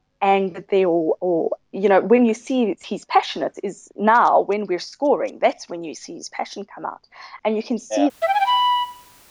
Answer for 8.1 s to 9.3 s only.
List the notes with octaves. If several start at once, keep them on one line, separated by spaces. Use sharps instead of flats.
E5
G5
G#5
G5
B5